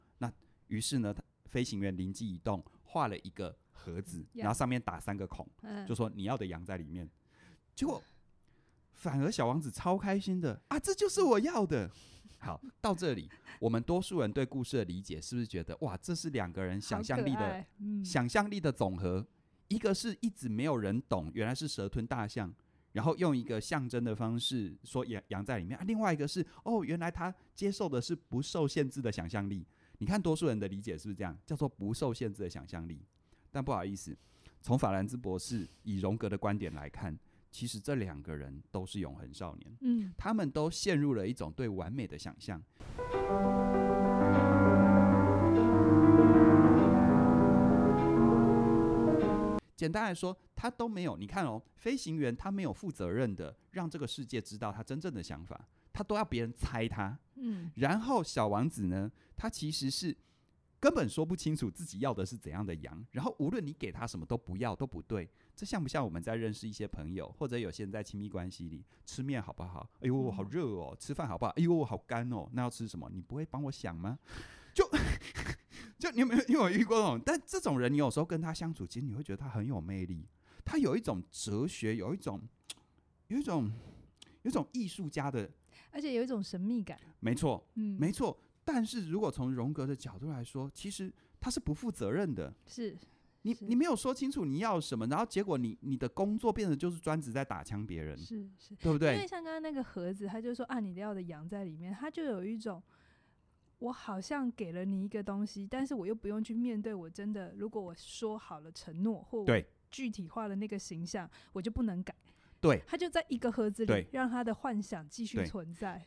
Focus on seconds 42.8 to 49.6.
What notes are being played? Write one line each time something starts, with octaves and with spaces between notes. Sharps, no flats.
B4
G4
G3
B3
B4
G4
G3
B3
G2
C#4
G2
G3
G2
C#4
G2
G3
E4
A#3
G#2
D#3
E4
A#3
G#2
D#3
E2
G3
E2
C#3
E2
G3
E2
C#3
G#4
E4
A#2
A#3
G#4
E4
A#2
A#3
D#4
G#3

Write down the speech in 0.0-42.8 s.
那于是呢，飞行员灵机一动，画了一个盒子，然后上面打三个孔，就说你要的羊在里面。结果反而小王子超开心的啊！这就是我要的。好，到这里，我们多数人对故事的理解是不是觉得哇，这是两个人想象力的、嗯、想象力的总和？一个是一直没有人懂，原来是蛇吞大象，然后用一个象征的方式说养养在里面啊。另外一个是哦，原来他接受的是不受限制的想象力。你看多数人的理解是不是这样？叫做不受限制的想象力。但不好意思，从法兰兹博士以荣格的观点来看。其实这两个人都是永恒少年，嗯，他们都陷入了一种对完美的想象。